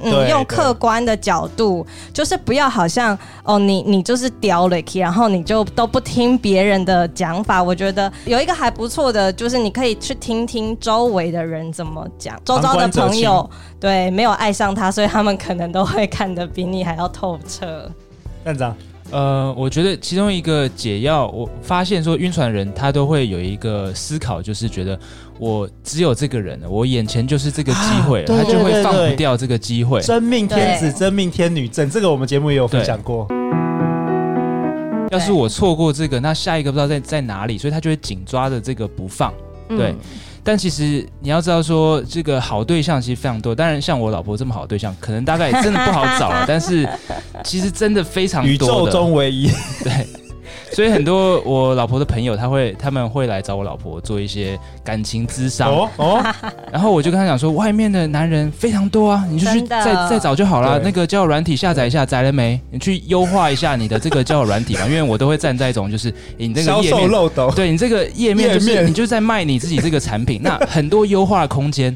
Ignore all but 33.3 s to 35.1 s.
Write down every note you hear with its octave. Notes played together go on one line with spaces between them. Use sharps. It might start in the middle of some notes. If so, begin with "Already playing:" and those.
Already playing: B3 F#4
E3
E3
F#4
B3
D#4
A3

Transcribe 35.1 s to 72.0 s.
要是我错过这个，那下一个不知道在在哪里，所以他就会紧抓着这个不放。对，嗯、但其实你要知道说，这个好对象其实非常多。当然，像我老婆这么好的对象，可能大概真的不好找了。但是其实真的非常多，宇宙中唯一。对。所以很多我老婆的朋友，他会他们会来找我老婆做一些感情咨商哦，哦，然后我就跟他讲说，外面的男人非常多啊，你就去再再找就好了。那个交友软体下载一下，载了没？你去优化一下你的这个交友软体嘛， 因为我都会站在一种就是你这个页面漏斗，对你这个页面就是你就在卖你自己这个产品， 那很多优化的空间。